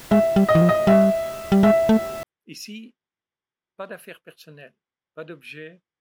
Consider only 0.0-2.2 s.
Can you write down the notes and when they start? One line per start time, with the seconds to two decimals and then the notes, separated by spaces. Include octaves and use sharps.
0.11 G#3 E5
0.36 G3
0.49 D#5
0.55 E3
0.62 F3
0.69 D#5
0.87 G3 E5
1.52 G3
1.63 G#3 E5
1.89 A3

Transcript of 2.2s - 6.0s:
Ici, pas d'affaires personnelles, pas d'objets,